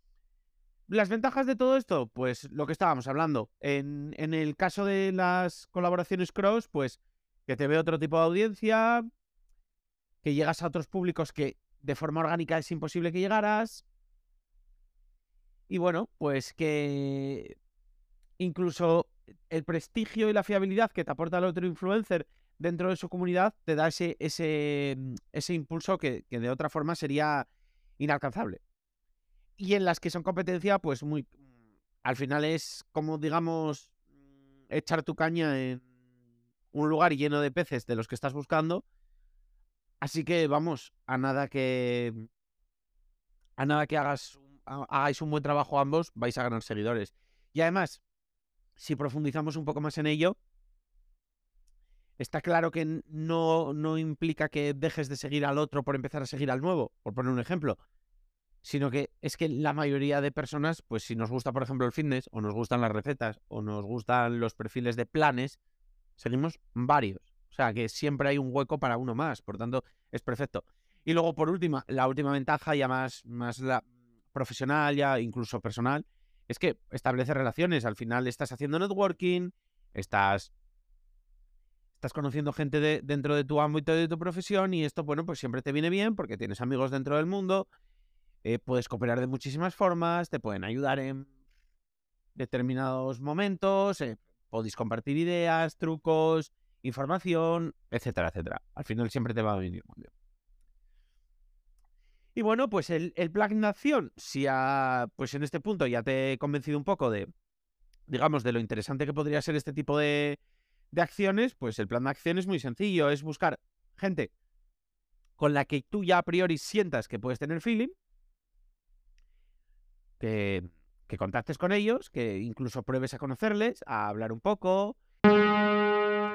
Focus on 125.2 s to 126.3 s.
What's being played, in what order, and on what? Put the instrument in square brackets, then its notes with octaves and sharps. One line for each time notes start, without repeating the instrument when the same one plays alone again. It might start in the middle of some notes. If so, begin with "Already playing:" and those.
[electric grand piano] G#3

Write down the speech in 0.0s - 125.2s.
Las ventajas de todo esto, pues lo que estábamos hablando. En, en el caso de las colaboraciones cross, pues que te ve otro tipo de audiencia, que llegas a otros públicos que de forma orgánica es imposible que llegaras. Y bueno, pues que incluso el prestigio y la fiabilidad que te aporta el otro influencer dentro de su comunidad te da ese, ese, mm, ese impulso que, que, de otra forma sería inalcanzable. Y en las que son competencia, pues muy... Al final es como, digamos, mm, echar tu caña en un lugar lleno de peces de los que estás buscando. Así que vamos, a nada que... A nada que hagas, hagáis un buen trabajo ambos, vais a ganar seguidores. Y además, si profundizamos un poco más en ello, está claro que no, no implica que dejes de seguir al otro por empezar a seguir al nuevo, por poner un ejemplo, sino que es que la mayoría de personas, pues si nos gusta, por ejemplo, el fitness, o nos gustan las recetas, o nos gustan los perfiles de planes, seguimos varios. O sea, que siempre hay un hueco para uno más, por tanto, es perfecto. Y luego, por última, la última ventaja, ya más, más la profesional, ya incluso personal, es que establece relaciones. Al final estás haciendo networking, estás, estás conociendo gente de, dentro de tu ámbito de tu profesión y esto, bueno, pues siempre te viene bien porque tienes amigos dentro del mundo, eh, puedes cooperar de muchísimas formas, te pueden ayudar en determinados momentos, eh, podéis compartir ideas, trucos, información, etcétera, etcétera. Al final siempre te va a venir muy bien. Y bueno, pues el, plan de acción, si pues en este punto ya te he convencido un poco de, digamos, de lo interesante que podría ser este tipo de, de acciones, pues el plan de acción es muy sencillo, es buscar gente con la que tú ya a priori sientas que puedes tener feeling, que, que contactes con ellos, que incluso pruebes a conocerles, a hablar un poco,